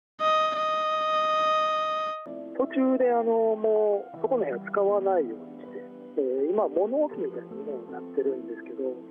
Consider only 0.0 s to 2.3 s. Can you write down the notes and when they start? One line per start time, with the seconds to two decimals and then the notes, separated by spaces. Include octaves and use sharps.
0.21 D#5
0.57 D#5